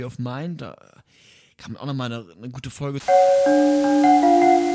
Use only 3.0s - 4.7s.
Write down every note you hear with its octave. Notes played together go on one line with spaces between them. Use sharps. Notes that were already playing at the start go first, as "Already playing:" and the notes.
C#5 F#5
D4
D4
F#5
F4 F5
F#5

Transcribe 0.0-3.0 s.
of Mind, da kann man auch nochmal eine, eine gute Folge